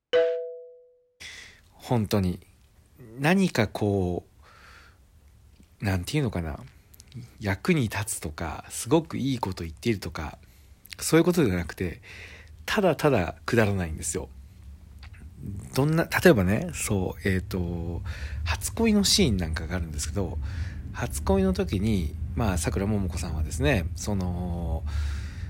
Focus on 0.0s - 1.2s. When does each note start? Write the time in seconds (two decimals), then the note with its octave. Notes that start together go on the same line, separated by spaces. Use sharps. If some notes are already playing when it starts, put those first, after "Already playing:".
0.13 B4 E5